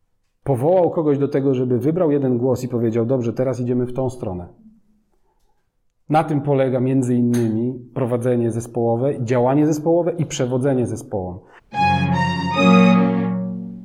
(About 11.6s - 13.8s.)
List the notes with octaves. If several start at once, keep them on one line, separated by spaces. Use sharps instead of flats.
F#2 C#3 F3 G#5
A#5
A#2 F#3 A#3 C#4 D#6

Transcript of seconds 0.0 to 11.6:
powołał kogoś do tego, żeby wybrał jeden głos i powiedział: Dobrze, teraz idziemy w tą stronę. Na tym polega między innymi prowadzenie zespołowe, działanie zespołowe i przewodzenie zespołom.